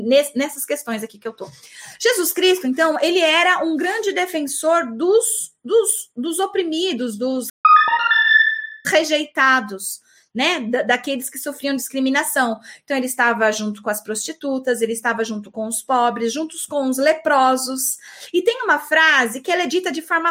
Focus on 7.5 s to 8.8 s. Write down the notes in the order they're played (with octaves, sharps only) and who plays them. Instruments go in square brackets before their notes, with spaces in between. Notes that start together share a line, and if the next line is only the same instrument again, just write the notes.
[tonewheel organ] D#6
A6
A#5
F6
A6